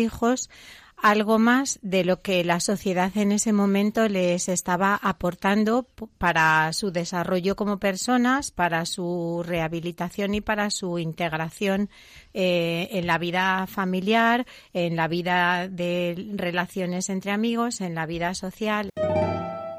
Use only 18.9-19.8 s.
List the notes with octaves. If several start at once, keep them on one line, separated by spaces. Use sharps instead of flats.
D#5
F#5
A5
G5
E5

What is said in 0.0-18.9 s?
hijos algo más de lo que la sociedad en ese momento les estaba aportando para su desarrollo como personas, para su rehabilitación y para su integración eh, en la vida familiar, en la vida de relaciones entre amigos, en la vida social,